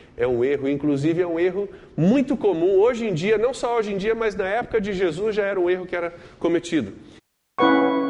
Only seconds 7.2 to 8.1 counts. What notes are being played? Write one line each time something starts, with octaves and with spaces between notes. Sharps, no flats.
C#4 E4 B4 F#5 C#6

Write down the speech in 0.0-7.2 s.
é um erro, inclusive é um erro muito comum hoje em dia, não só hoje em dia, mas na época de Jesus já era um erro que era cometido.